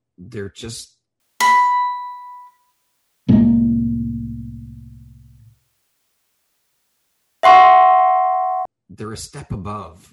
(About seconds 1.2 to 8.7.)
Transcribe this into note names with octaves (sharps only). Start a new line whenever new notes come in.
B5
C2 A2 G#3 A#3
E5 F#5 C6 C#6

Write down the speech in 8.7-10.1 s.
they're a step above.